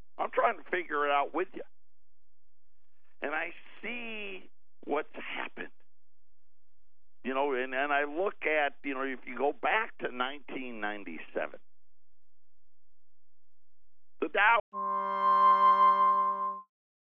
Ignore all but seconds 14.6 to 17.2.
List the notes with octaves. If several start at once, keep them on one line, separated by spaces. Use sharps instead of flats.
G3 C6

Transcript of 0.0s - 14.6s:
I'm trying to figure it out with you. And I see what's happened. You know, and, and I look at, you know, if you go back to 1997, the Dow